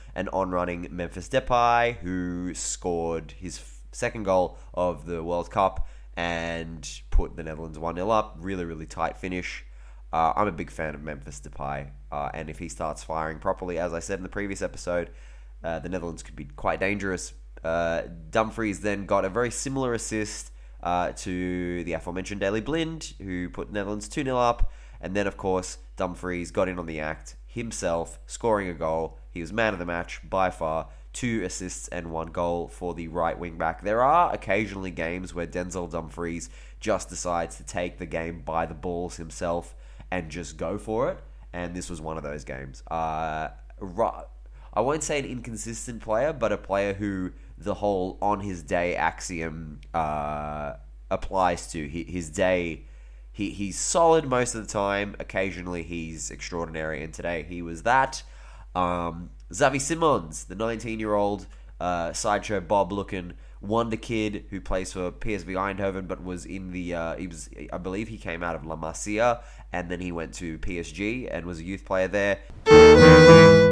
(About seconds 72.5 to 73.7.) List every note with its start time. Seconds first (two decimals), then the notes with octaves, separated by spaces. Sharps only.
72.70 D#2 D#3 A4
72.98 E2 D#3 B4
73.27 G#2 E3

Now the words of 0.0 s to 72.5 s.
an on running Memphis Depay, who scored his second goal of the World Cup and put the Netherlands 1 0 up. Really, really tight finish. Uh, I'm a big fan of Memphis Depay, uh, and if he starts firing properly, as I said in the previous episode, uh, the Netherlands could be quite dangerous. Uh, Dumfries then got a very similar assist uh, to the aforementioned Daley Blind, who put Netherlands 2 0 up. And then, of course, Dumfries got in on the act himself, scoring a goal. He was man of the match by far. Two assists and one goal for the right wing back. There are occasionally games where Denzel Dumfries just decides to take the game by the balls himself and just go for it. And this was one of those games. Uh, I won't say an inconsistent player, but a player who the whole on his day axiom uh, applies to. His day he he's solid most of the time. Occasionally he's extraordinary, and today he was that. Um, Xavi Simons, the 19 year old uh, sideshow Bob looking wonder kid who plays for PSV Eindhoven, but was in the uh, he was I believe he came out of La Masia and then he went to PSG and was a youth player there.